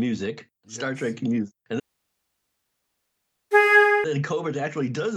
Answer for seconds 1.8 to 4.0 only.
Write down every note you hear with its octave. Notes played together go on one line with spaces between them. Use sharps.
G#4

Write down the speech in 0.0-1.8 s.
music, Star Yes. Trek music. And